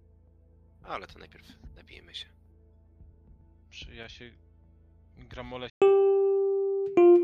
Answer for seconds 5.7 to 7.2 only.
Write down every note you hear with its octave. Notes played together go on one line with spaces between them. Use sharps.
G4
F4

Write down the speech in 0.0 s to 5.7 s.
Ale to najpierw napijemy się. Czy ja się gramolę